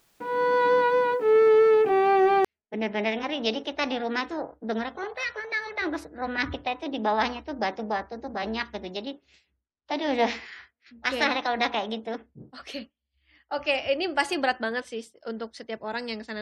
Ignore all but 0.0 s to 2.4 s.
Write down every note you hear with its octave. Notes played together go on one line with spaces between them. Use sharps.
B4
A4
G4